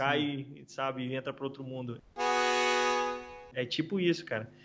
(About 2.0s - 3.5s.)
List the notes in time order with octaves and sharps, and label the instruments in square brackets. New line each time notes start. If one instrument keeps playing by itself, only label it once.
[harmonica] B3 F#4 G#4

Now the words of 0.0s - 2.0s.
cai, sabe, e entra para outro mundo.